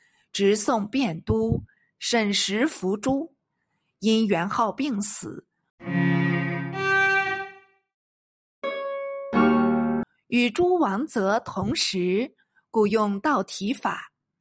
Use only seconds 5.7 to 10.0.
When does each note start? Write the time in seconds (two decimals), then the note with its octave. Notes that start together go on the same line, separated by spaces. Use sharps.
5.83 C#3 F3
6.75 G4
8.63 C#5
9.33 D#2 G3 F#4 C#6 F6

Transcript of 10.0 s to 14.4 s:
与诸王泽同时，故用道体法。